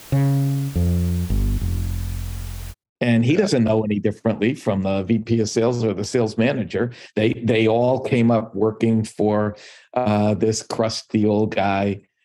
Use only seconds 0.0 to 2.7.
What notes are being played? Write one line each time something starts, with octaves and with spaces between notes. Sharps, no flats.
C#3
F2
G1
F1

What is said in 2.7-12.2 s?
And he doesn't know any differently from the VP of sales or the sales manager. They they all came up working for uh, this crusty old guy,